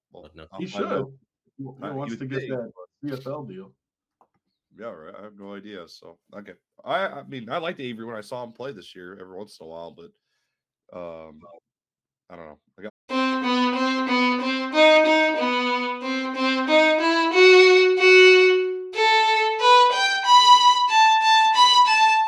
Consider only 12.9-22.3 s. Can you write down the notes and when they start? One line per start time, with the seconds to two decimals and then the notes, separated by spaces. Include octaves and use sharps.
13.10 C4
13.44 B3
13.75 C4
14.09 B3
14.40 C4
14.73 D#4
15.06 D#4
15.37 B3
16.02 C4
16.35 C4
16.68 D#4
17.00 E4
17.33 F#4
17.98 F#4
18.94 A4
19.60 B4
19.92 G5
20.25 B5
20.89 A5
21.22 A5
21.54 B5
21.86 A5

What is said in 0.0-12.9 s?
Well, no. he should. He, wants to get that CFL deal. Yeah, right. I have no idea. So okay. I I mean I liked Avery when I saw him play this year every once in a while, but um I don't know.